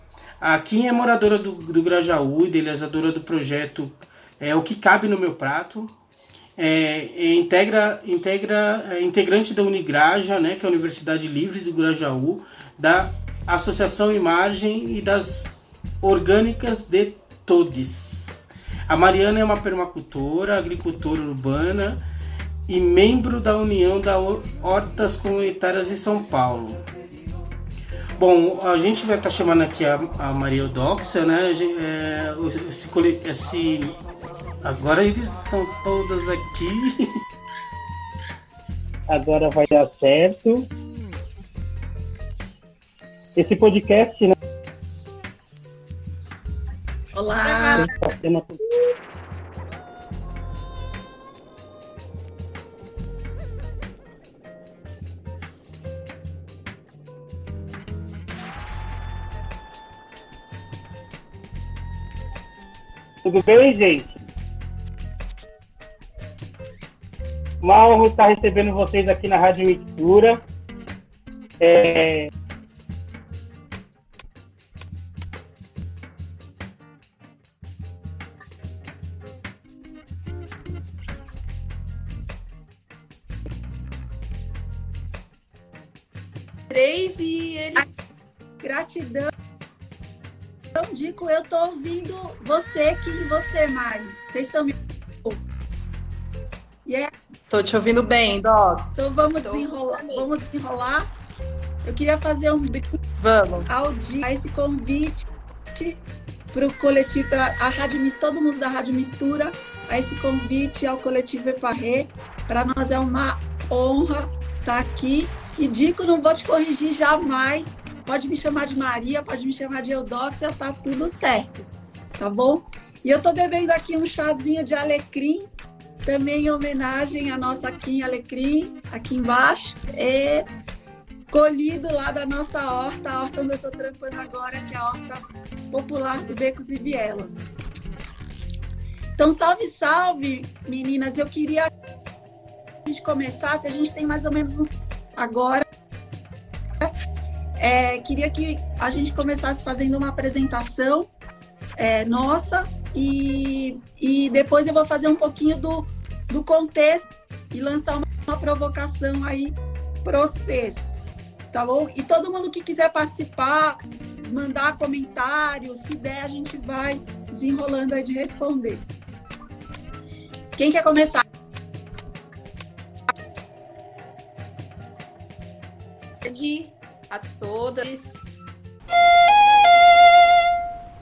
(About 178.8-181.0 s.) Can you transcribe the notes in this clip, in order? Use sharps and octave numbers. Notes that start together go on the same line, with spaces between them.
F5
G#5
F5